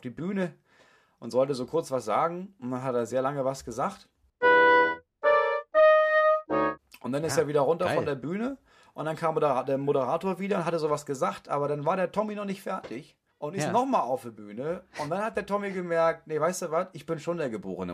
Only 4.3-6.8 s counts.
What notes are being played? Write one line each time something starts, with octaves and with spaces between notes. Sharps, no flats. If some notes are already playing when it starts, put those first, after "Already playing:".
E2 G2 E4 B4
A4 A#4 C#5 D5
D#5
D2 D#4 C#5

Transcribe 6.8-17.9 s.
und dann ist Ja, er wieder runter geil. von der Bühne und dann kam der Moderator wieder und hatte sowas gesagt, aber dann war der Tommy noch nicht fertig. Und ist Ja. noch nochmal auf der Bühne. Und dann hat der Tommy gemerkt, nee, weißt du was, ich bin schon der geborene